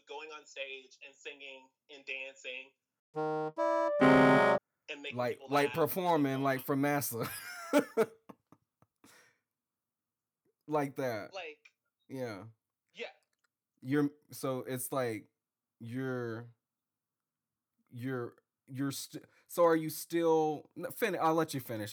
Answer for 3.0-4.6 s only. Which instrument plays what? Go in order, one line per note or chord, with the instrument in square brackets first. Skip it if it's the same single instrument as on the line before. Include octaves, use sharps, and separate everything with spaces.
[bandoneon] D#3
[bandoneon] E4 [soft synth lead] D5
[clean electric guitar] D2 C4 G4 [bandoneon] C3 F#3 [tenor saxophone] G#3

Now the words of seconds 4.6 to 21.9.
and making Like like performing like for massa. like that. like Yeah. You're so it's like you're you're you're st- so are you still no, fin- I'll let you finish.